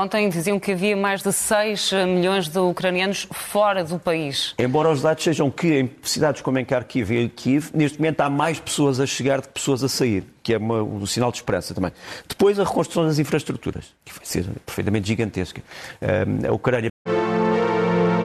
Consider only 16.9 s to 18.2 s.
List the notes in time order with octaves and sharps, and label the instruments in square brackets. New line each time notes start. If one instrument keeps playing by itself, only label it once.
[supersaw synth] A2 F3 A3 A4
A#4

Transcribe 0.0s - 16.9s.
ontem diziam que havia mais de 6 milhões de ucranianos fora do país. Embora os dados sejam que em cidades como em Kharkiv e Kiev, neste momento há mais pessoas a chegar do que pessoas a sair que é uma, um sinal de esperança também. Depois, a reconstrução das infraestruturas, que vai ser perfeitamente gigantesca. a Ucrânia,